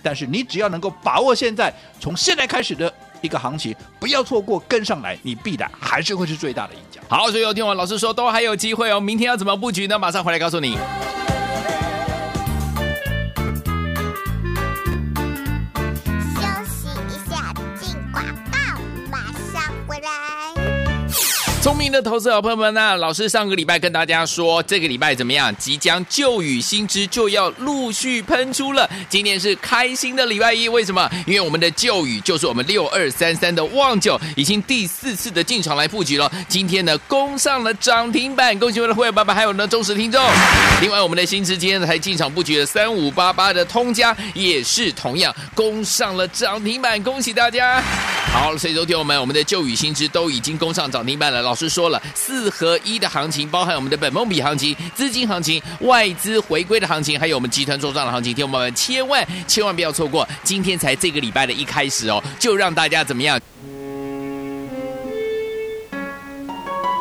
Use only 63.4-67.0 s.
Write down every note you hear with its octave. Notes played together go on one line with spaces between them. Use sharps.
C#3
C4
A4
C#4
A#5
C#5
B5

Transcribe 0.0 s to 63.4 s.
但是你只要能够把握现在，从现在开始的一个行情，不要错过跟上来，你必然还是会是最大的赢家。好，所以有听我老师说，都还有机会哦。明天要怎么布局呢？马上回来告诉你。聪明的投资好朋友们呢、啊？老师上个礼拜跟大家说，这个礼拜怎么样？即将旧雨新知就要陆续喷出了。今天是开心的礼拜一，为什么？因为我们的旧雨就是我们六二三三的旺九，已经第四次的进场来布局了。今天呢，攻上了涨停板，恭喜我们的会员爸爸，还有呢忠实听众。另外，我们的新知今天才进场布局的三五八八的通家，也是同样攻上了涨停板，恭喜大家。好，所以昨天我们我们的旧雨新知都已经攻上涨停板了。老师说了，四合一的行情包含我们的本梦比行情、资金行情、外资回归的行情，还有我们集团做账的行情。听我们千万千万不要错过，今天才这个礼拜的一开始哦，就让大家怎么样？